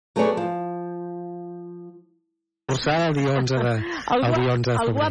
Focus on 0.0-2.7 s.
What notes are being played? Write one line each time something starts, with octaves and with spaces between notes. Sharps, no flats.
F#3 A3 B3 G#4 C#5 D5
F3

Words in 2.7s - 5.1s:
cursar el dia 11 de, el Algú, dia 11 de algú febrer.